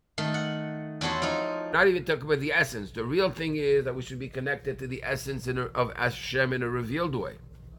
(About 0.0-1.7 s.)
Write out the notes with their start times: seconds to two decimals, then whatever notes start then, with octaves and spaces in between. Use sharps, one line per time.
0.18 D#3 A3
0.34 F#5
1.01 E2 E4 F#4 A4 C#5 C6
1.22 F3 D#4